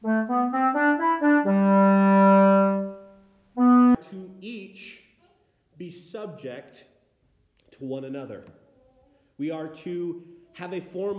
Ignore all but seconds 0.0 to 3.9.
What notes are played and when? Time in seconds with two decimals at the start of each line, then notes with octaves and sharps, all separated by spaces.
0.04 A3
0.29 B3
0.52 C4
0.75 D4
0.99 E4
1.22 D4
1.46 G3
3.58 B3